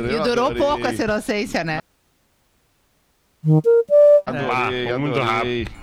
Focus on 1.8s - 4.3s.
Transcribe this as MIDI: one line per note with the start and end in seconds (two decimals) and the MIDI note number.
3.45 3.58 51
3.65 3.80 70
3.90 4.16 74